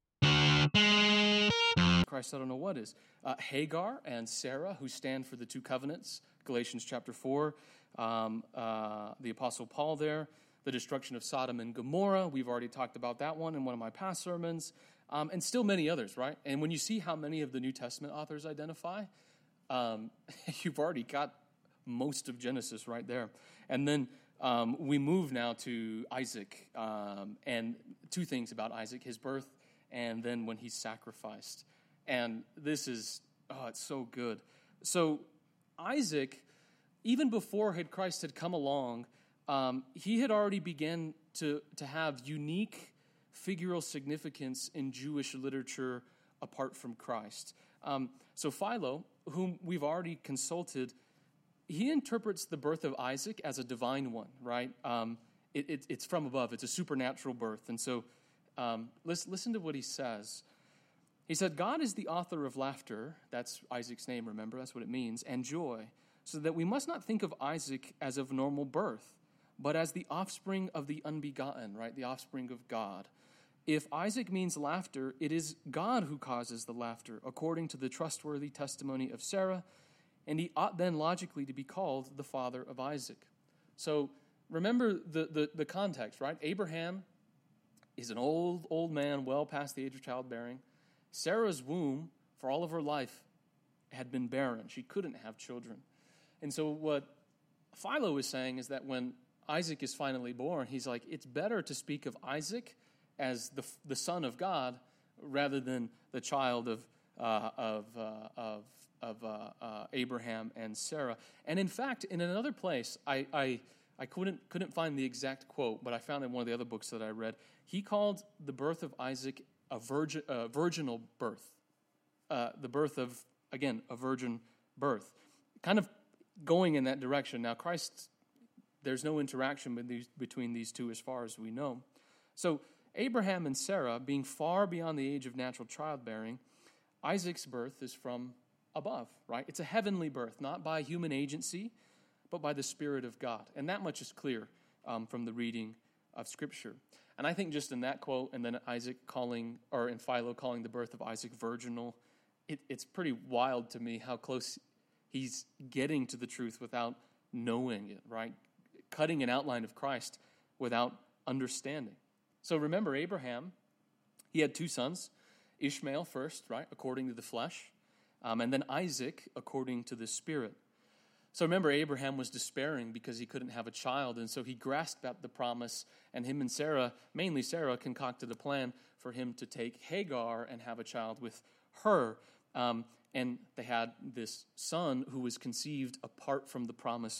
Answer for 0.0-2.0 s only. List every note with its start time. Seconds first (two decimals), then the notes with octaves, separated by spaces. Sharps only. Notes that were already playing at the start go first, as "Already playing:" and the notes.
0.23 D3 F#4
0.75 G#3
1.50 A#4
1.77 F2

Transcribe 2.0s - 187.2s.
Christ, I don't know what is. Uh, Hagar and Sarah, who stand for the two covenants, Galatians chapter 4. Um, uh, the Apostle Paul there, the destruction of Sodom and Gomorrah. We've already talked about that one in one of my past sermons. Um, and still many others, right? And when you see how many of the New Testament authors identify, um, you've already got most of Genesis right there. And then um, we move now to Isaac, um, and two things about Isaac his birth, and then when he's sacrificed. And this is, oh, it's so good. So, Isaac, even before had Christ had come along, um, he had already begun to, to have unique figural significance in Jewish literature apart from Christ. Um, so, Philo, whom we've already consulted, he interprets the birth of Isaac as a divine one, right? Um, it, it, it's from above, it's a supernatural birth. And so, um, listen, listen to what he says. He said, God is the author of laughter. That's Isaac's name, remember? That's what it means. And joy. So that we must not think of Isaac as of normal birth, but as the offspring of the unbegotten, right? The offspring of God. If Isaac means laughter, it is God who causes the laughter, according to the trustworthy testimony of Sarah, and he ought then logically to be called the father of Isaac. So remember the, the, the context, right? Abraham is an old, old man, well past the age of childbearing. Sarah's womb, for all of her life, had been barren. She couldn't have children. And so, what Philo is saying is that when Isaac is finally born, he's like, it's better to speak of Isaac as the, the son of God rather than the child of, uh, of, uh, of, of uh, uh Abraham and Sarah. And in fact, in another place, I, I, I couldn't, couldn't find the exact quote, but I found in one of the other books that I read, he called the birth of Isaac a virgin, virginal birth, uh, the birth of, again, a virgin birth. Kind of going in that direction. Now, Christ, there's no interaction between these two as far as we know. So, Abraham and Sarah, being far beyond the age of natural childbearing, Isaac's birth is from above, right? It's a heavenly birth, not by human agency, but by the Spirit of God. And that much is clear um, from the reading of Scripture. And I think just in that quote, and then Isaac calling, or in Philo calling the birth of Isaac virginal, it, it's pretty wild to me how close he's getting to the truth without knowing it, right? Cutting an outline of Christ without understanding. So remember, Abraham, he had two sons Ishmael first, right, according to the flesh, um, and then Isaac according to the spirit. So remember, Abraham was despairing because he couldn't have a child, and so he grasped at the promise, and him and Sarah, mainly Sarah, concocted a plan for him to take Hagar and have a child with her. Um, and they had this son who was conceived apart from the promise